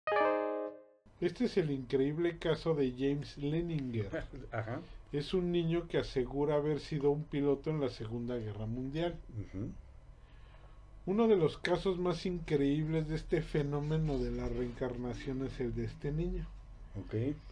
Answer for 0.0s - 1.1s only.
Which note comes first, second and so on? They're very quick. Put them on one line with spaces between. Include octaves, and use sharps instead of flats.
D#5 G#4 D5 D#4 C5